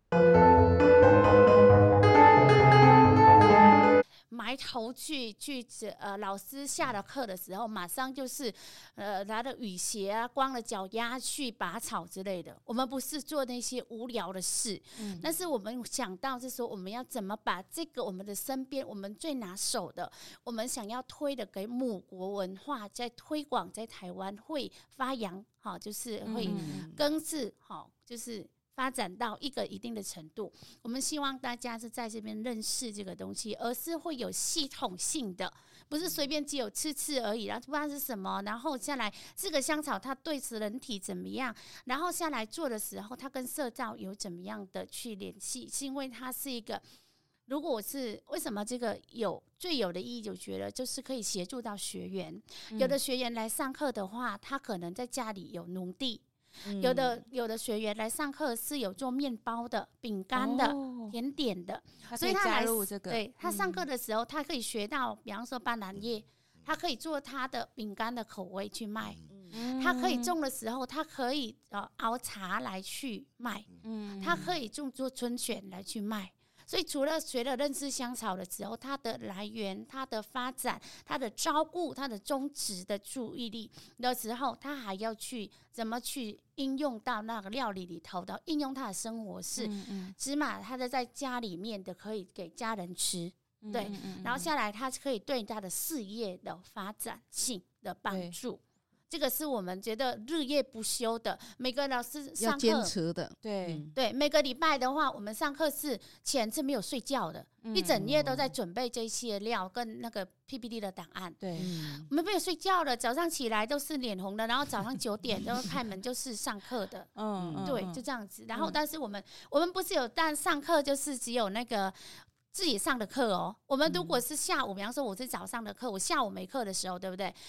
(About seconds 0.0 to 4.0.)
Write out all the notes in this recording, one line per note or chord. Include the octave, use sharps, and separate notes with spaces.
F3 B4
F2 A4
F2
D4 B4
G#2 C5
G#2 B4
G#3 B4
G#2
G#2
G#4
D4 A4
C3
G#4
C3
G#4
C4 A4
G#2
A4
G#2
G#4
G#3 A4
D4
B4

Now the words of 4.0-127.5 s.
埋头去去呃，老师下了课的时候，马上就是呃拿着雨鞋啊，光了脚丫去拔草之类的。我们不是做那些无聊的事，嗯，但是我们想到是说，我们要怎么把这个我们的身边我们最拿手的，我们想要推的给母国文化，在推广在台湾会发扬，好，就是会根治，好，就是。发展到一个一定的程度，我们希望大家是在这边认识这个东西，而是会有系统性的，不是随便只有吃吃而已，然后不知道是什么，然后下来这个香草它对此人体怎么样，然后下来做的时候，它跟社造有怎么样的去联系，是因为它是一个，如果我是为什么这个有最有的意义，就觉得就是可以协助到学员，有的学员来上课的话，他可能在家里有农地。有的有的学员来上课是有做面包的、饼干的、哦、甜点的，所以他来这个，对他上课的时候，他可以学到，比方说斑斓叶，他可以做他的饼干的口味去卖，嗯、他可以种的时候，他可以呃熬茶来去卖，嗯，他可以种做春卷来去卖。所以，除了学了认识香草的时候，它的来源、它的发展、它的照顾、它的种植的注意力的时候，他还要去怎么去应用到那个料理里头的，应用他的生活是，起码他的在家里面的可以给家人吃，对，然后下来他可以对他的事业的发展性的帮助。这个是我们觉得日夜不休的，每个老师上课要坚持的，对、嗯、对，每个礼拜的话，我们上课是前是没有睡觉的，嗯、一整夜都在准备这些料跟那个 PPT 的档案。对，我们没有睡觉的，早上起来都是脸红的，然后早上九点都开门就是上课的。嗯，对，就这样子。然后，但是我们我们不是有，但上课就是只有那个。自己上的课哦，我们如果是下午，比方说我是早上的课，我下午没课的时候，对不对？